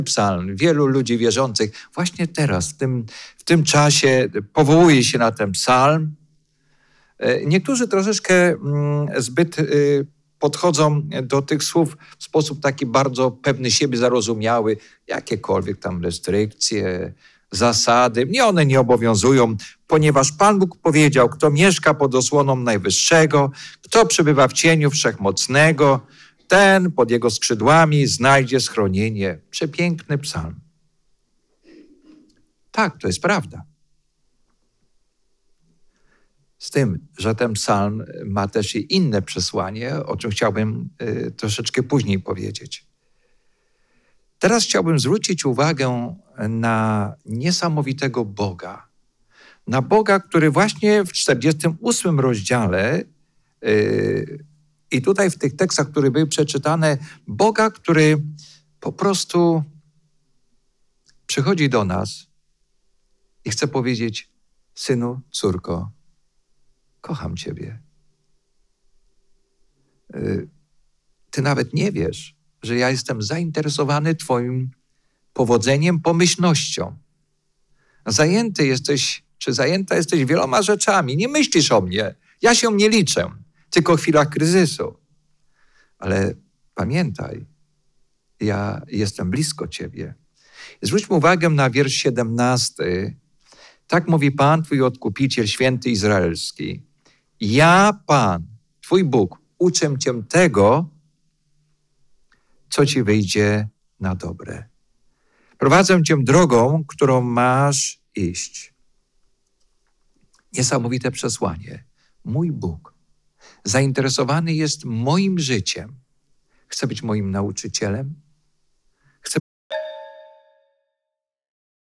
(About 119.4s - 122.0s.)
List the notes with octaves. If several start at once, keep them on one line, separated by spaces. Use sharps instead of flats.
C#5 D#5 A5 G#6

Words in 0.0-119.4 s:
psalm. Wielu ludzi wierzących właśnie teraz, w tym, w tym czasie, powołuje się na ten psalm. E, niektórzy troszeczkę mm, zbyt y, podchodzą do tych słów w sposób taki bardzo pewny siebie zarozumiały, jakiekolwiek tam restrykcje, zasady, mnie one nie obowiązują, ponieważ Pan Bóg powiedział, kto mieszka pod osłoną Najwyższego, kto przebywa w cieniu Wszechmocnego, ten pod jego skrzydłami znajdzie schronienie. Przepiękny psalm. Tak, to jest prawda. Z tym, że ten psalm ma też i inne przesłanie, o czym chciałbym y, troszeczkę później powiedzieć. Teraz chciałbym zwrócić uwagę na niesamowitego Boga. Na Boga, który właśnie w 48 rozdziale y, i tutaj w tych tekstach, które były przeczytane, Boga, który po prostu przychodzi do nas i chce powiedzieć: Synu, córko, kocham Ciebie. Y, ty nawet nie wiesz, że ja jestem zainteresowany Twoim powodzeniem, pomyślnością. Zajęty jesteś, czy zajęta jesteś wieloma rzeczami. Nie myślisz o mnie. Ja się nie liczę, tylko w chwilach kryzysu. Ale pamiętaj, ja jestem blisko Ciebie. Zwróćmy uwagę na wiersz 17. Tak mówi Pan, Twój odkupiciel, święty izraelski. Ja, Pan, Twój Bóg, uczę Cię tego, co Ci wyjdzie na dobre. Prowadzę Cię drogą, którą masz iść. niesamowite przesłanie. Mój Bóg zainteresowany jest moim życiem. Chce być moim nauczycielem, chce